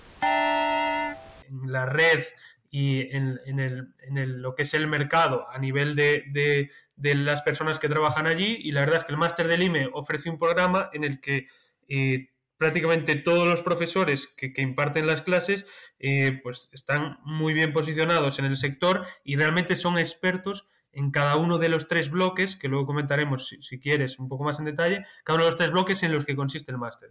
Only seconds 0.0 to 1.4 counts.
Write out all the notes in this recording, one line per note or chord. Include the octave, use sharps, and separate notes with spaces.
D4 E5 G5 A#5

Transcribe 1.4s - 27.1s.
la red y en, en, el, en el, lo que es el mercado a nivel de, de, las personas que trabajan allí y la verdad es que el máster del IME ofrece un programa en el que prácticamente todos los profesores que, imparten las clases eh, pues están muy bien posicionados en el sector y realmente son expertos en cada uno de los tres bloques, que luego comentaremos si, quieres un poco más en detalle, cada uno de los tres bloques en los que consiste el máster.